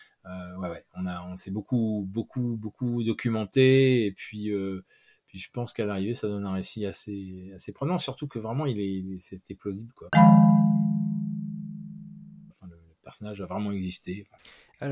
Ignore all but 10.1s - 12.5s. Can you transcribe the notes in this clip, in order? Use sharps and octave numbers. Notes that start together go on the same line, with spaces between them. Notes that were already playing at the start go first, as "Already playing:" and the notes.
D#3 F3 G#3 F5 B5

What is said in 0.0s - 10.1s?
ouais, ouais, on a, on s'est beaucoup, beaucoup, beaucoup documenté et puis. Puis je pense qu'à l'arrivée, ça donne un récit assez, assez prenant, surtout que vraiment, il est, c'était plausible, quoi.